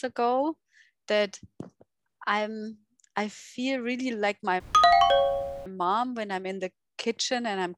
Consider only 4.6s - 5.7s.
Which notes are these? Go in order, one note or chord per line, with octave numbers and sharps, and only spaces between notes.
D#6
F5
G5
C#6
C#5